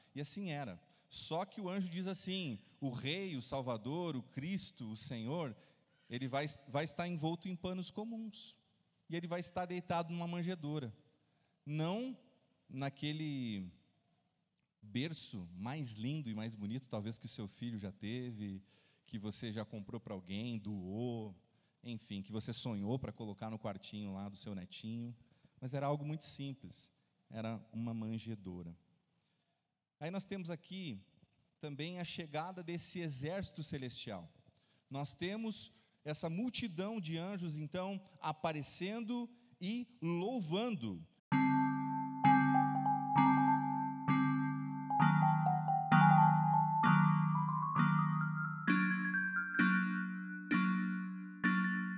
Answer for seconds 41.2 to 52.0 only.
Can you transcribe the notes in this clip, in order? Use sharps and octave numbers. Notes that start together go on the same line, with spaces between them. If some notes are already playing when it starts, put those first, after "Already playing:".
D3 G3 C4 A5
D3 G3 C4 G#5
G5
G5
G#5
D3 G3 C4 A#5
A5
G#5
A5
D3 G3 C4
G#5
D#3 F#3 A#3 A5
G5
F#5
G5
D#3 F#3 A#3 G5
G#5
G5
A5
G#5
A5
D#3 F#3 A#3 D6
B5
C6
C#6
D#3 F#3 A#3 D6
D#6
F6
E6
F#3 A#3 D4 G#6
G#6
G#6
G6
F6
G6
F#3 A#3 D4 F#6
F#3 A#3 D4
F#3 A#3 D4 A6
A6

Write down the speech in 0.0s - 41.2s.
E assim era. Só que o anjo diz assim: o rei, o salvador, o Cristo, o Senhor, ele vai, vai estar envolto em panos comuns. E ele vai estar deitado numa manjedoura. Não naquele berço mais lindo e mais bonito, talvez que o seu filho já teve, que você já comprou para alguém, doou, enfim, que você sonhou para colocar no quartinho lá do seu netinho, mas era algo muito simples, era uma manjedoura. Aí nós temos aqui também a chegada desse exército celestial. Nós temos essa multidão de anjos, então, aparecendo e louvando.